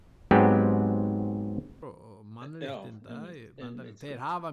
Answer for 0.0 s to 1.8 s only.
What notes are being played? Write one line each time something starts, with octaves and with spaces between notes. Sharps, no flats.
G#2 F#3 G#3 B3 C4 G4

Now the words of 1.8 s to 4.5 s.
og mannreitinda þeir hafa